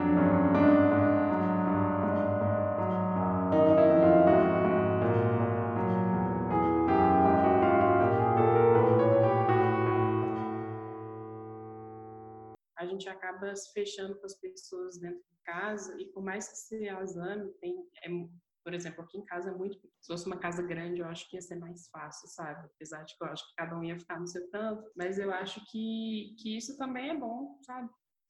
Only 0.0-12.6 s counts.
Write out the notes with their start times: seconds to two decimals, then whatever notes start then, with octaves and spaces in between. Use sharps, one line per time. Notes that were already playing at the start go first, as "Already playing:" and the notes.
Already playing: F2 F#3 D4
0.17 G2 C#4
0.54 G#2 D4
0.92 G#2
1.29 F#3
1.67 G2
2.03 G#2
2.41 G#2
2.78 F#3
3.16 F#2
3.52 D#3 D#4
3.70 D#4
3.77 E4
3.89 F2
4.02 F4
4.27 G#2 F#4
4.65 G#2
5.02 A#2
5.39 A#2
5.76 F#3
6.13 E2
6.50 E3 G#4
6.88 F#2 G4
7.25 G#2 G4
7.44 F#4
7.62 G#2 F4
7.81 F4
8.00 A#2 G4
8.18 G#4
8.37 A#2 A4
8.55 A#4
8.74 A2 B4
8.99 C#5
9.12 A2
9.23 G4
9.48 A2 F#4
9.86 A2
10.23 A2